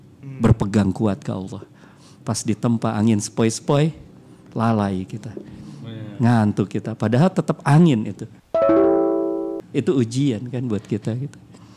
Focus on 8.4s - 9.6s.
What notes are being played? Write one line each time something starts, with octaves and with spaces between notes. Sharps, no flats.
E5
C#5
E4
G4
A4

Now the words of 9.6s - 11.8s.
Itu ujian kan buat kita gitu.